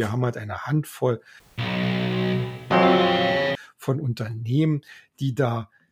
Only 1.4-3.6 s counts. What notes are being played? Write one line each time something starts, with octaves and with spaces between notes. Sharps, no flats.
B1
F2 F#3 G#3 C4 C6
C#5 F5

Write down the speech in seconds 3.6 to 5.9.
von Unternehmen, die da